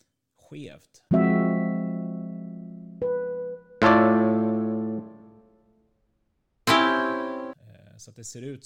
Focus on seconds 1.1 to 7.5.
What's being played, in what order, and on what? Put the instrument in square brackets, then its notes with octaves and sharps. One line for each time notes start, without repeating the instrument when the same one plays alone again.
[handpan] F3 G#3 C4 F#4 E5
B4
[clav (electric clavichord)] A2 F4 A4 C#5 D5
[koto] C4 C#4 E4 G4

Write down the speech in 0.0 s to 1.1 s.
skevt.